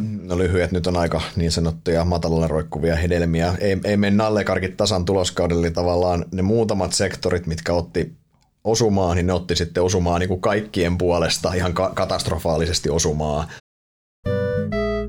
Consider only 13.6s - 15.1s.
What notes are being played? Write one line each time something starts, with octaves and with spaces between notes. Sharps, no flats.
G2 B2 F#3 B4 D5
G2 D#3 G#3
A#1 G#3 G#4 E5